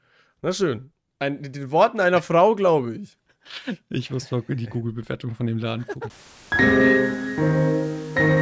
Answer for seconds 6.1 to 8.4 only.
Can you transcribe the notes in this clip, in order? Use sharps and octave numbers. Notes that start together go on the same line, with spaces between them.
G#6
C3 G#3 C4 A#6
D#3 C4
D#3 C4 A#6